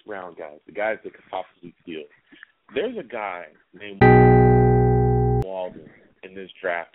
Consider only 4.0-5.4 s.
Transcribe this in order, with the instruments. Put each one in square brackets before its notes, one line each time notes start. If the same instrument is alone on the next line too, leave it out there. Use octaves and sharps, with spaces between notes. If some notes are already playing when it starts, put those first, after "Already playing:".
[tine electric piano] B1 B2 G#4 G5 B6